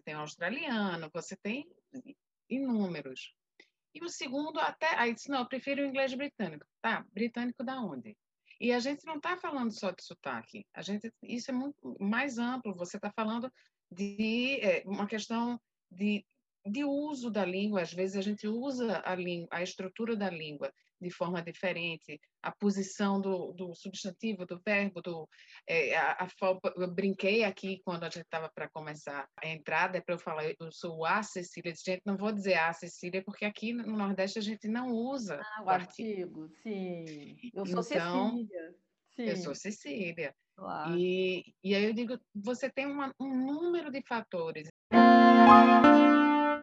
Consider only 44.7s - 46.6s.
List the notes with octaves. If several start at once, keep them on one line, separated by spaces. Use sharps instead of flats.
A#3 C4 F4
G#5 C6 D#6
D4 E6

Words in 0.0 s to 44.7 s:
tem o australiano, você tem inúmeros. E o segundo, até. Aí disse: não, eu prefiro o inglês britânico. Tá, britânico da onde? E a gente não está falando só de sotaque. A gente, isso é muito mais amplo. Você está falando de é, uma questão de de uso da língua, às vezes a gente usa a, língua, a estrutura da língua de forma diferente, a posição do, do substantivo, do verbo, do, é, a, a, eu brinquei aqui quando a gente estava para começar a entrada, é para eu falar, eu sou a Cecília, gente, não vou dizer a Cecília, porque aqui no Nordeste a gente não usa ah, o artigo. sim. Eu sou então, Cecília. Sim. Eu sou Cecília. Claro. E, e aí eu digo, você tem uma, um número de fatores